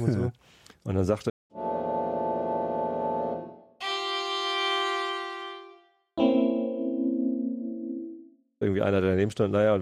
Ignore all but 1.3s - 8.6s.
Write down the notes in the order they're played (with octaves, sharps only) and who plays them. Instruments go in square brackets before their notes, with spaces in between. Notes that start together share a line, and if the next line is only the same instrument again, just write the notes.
[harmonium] E2 A#2 F3 F#3 A3 D4
[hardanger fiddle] F4 G4
[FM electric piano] A#3 C4 C#4 E4